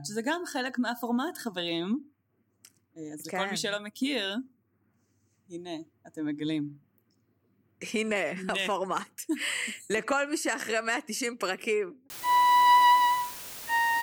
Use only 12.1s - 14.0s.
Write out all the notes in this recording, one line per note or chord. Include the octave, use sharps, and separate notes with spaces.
B5
A#5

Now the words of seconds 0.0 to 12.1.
שזה גם חלק מהפורמט, חברים. אה, אז לכל כן. מי שלא מכיר, הנה, אתם מגלים. הנה הפורמט. לכל מי שאחרי 190 פרקים